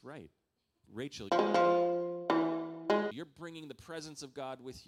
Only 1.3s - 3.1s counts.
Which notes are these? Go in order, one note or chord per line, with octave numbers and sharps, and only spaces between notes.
F3
G#3
F3
E3
G#3